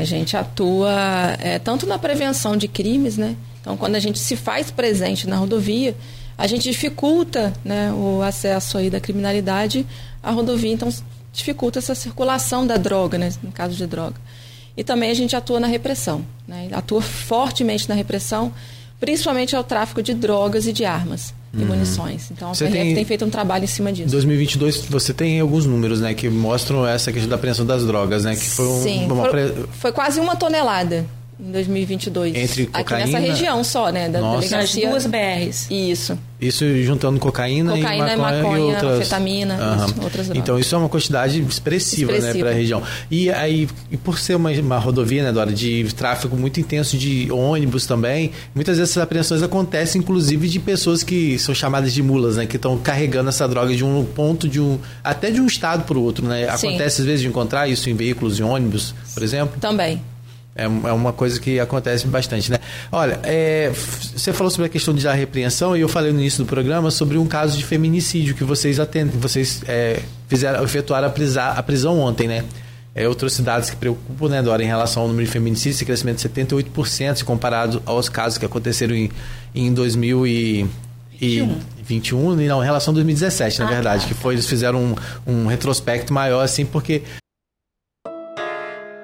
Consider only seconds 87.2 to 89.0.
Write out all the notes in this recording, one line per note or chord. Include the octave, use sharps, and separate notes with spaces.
E5
D3 G#3 F4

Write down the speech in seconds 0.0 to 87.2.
A gente atua é, tanto na prevenção de crimes, né? Então, quando a gente se faz presente na rodovia, a gente dificulta né, o acesso aí da criminalidade à rodovia, então dificulta essa circulação da droga, né, no caso de droga. E também a gente atua na repressão, né, atua fortemente na repressão, principalmente ao tráfico de drogas e de armas e uhum. munições. Então a você PRF tem, tem, feito um trabalho em cima disso. Em 2022 você tem alguns números, né, que mostram essa questão da apreensão das drogas, né, que foi um, Sim, uma... foi, foi quase uma tonelada em 2022. Entre cocaína... Aqui nessa região só, né? Da Nossa. delegacia. Nas duas BRs. Isso. Isso juntando cocaína, cocaína e maconha, e, maconha, e outras... anfetamina, uhum. isso, outras drogas. Então isso é uma quantidade expressiva, né, para a região. E aí, e por ser uma, uma rodovia, né, Dora, de tráfego muito intenso de ônibus também, muitas vezes essas apreensões acontecem, inclusive, de pessoas que são chamadas de mulas, né, que estão carregando essa droga de um ponto de um até de um estado para o outro, né? Acontece Sim. às vezes de encontrar isso em veículos e ônibus, por exemplo. Também. É, é uma coisa que acontece bastante, né? Olha, é, você falou sobre a questão da repreensão e eu falei no início do programa sobre um caso de feminicídio que vocês atendem, vocês é, fizeram, efetuaram a, prisa, a prisão ontem, né? É, outras cidades que preocupam, né, Dora, em relação ao número de feminicídios, esse crescimento de 78% comparado aos casos que aconteceram em, em 2000 e, e 21, não, em relação a 2017, na ah, verdade, tá. que foi, eles fizeram um, um retrospecto maior, assim, porque